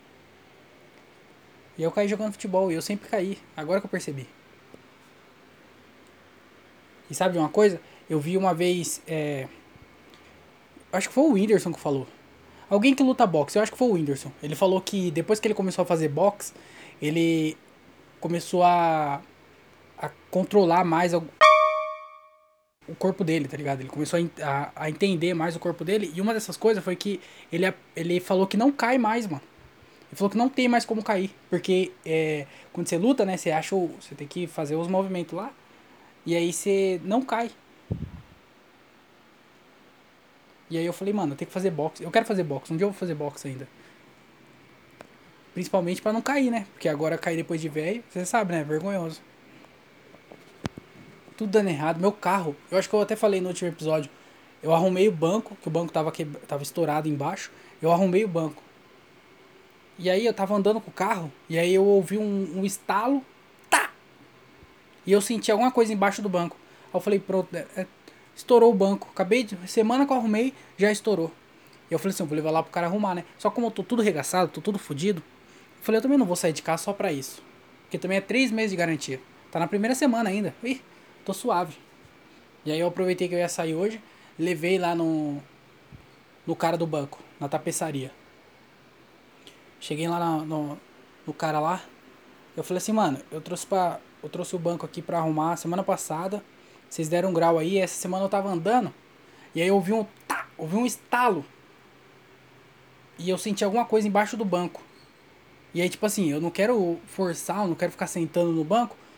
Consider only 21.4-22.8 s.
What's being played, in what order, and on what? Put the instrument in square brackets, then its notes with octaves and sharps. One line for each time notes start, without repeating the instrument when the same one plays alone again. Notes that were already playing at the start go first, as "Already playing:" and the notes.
[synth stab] D#5 C#6 D6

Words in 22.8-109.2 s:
corpo dele, tá ligado? Ele começou a, a, entender mais o corpo dele. E uma dessas coisas foi que ele, ele falou que não cai mais, mano. Ele falou que não tem mais como cair. Porque é, quando você luta, né? Você acha. Você tem que fazer os movimentos lá. E aí você não cai. E aí eu falei, mano, eu tenho que fazer boxe. Eu quero fazer boxe. Um dia eu vou fazer boxe ainda. Principalmente para não cair, né? Porque agora cair depois de velho, você sabe, né? Vergonhoso. Tudo dando errado. Meu carro, eu acho que eu até falei no último episódio. Eu arrumei o banco, que o banco tava, que... tava estourado embaixo. Eu arrumei o banco. E aí eu tava andando com o carro, e aí eu ouvi um, um estalo. Tá! E eu senti alguma coisa embaixo do banco. Aí eu falei, pronto, é, é estourou o banco. Acabei de. Semana que eu arrumei, já estourou. E eu falei assim, eu vou levar lá pro cara arrumar, né? Só como eu tô tudo regaçado, tô tudo fodido. Eu falei, eu também não vou sair de casa só pra isso. Porque também é três meses de garantia. Tá na primeira semana ainda. Ih, tô suave. E aí eu aproveitei que eu ia sair hoje, levei lá no. No cara do banco, na tapeçaria. Cheguei lá no, no, cara lá. Eu falei assim, mano, eu trouxe pra. Eu trouxe o banco aqui pra arrumar semana passada. Vocês deram um grau aí, essa semana eu tava andando. E aí eu ouvi um tá, ouvi um estalo. E eu senti alguma coisa embaixo do banco. E aí, tipo assim, eu não quero forçar, eu não quero ficar sentando no banco,